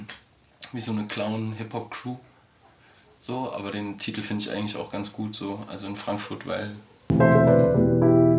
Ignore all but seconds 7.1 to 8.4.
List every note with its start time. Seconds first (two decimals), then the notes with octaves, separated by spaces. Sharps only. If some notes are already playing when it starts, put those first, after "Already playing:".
Already playing: E1 D2 C3 E3
7.20 C5 E5
7.35 C5
7.47 B4 D5
7.74 E1 E2 B2 G4 B4
8.02 E4 G4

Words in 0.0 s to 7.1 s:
wie so eine Clown-Hip-Hop-Crew. So, aber den Titel finde ich eigentlich auch ganz gut so, also in Frankfurt, weil